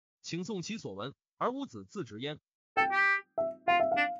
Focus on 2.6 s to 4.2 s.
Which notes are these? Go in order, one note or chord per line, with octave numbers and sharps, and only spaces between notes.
A4 G5
G4
E5
F4 F5
E5
F5
D4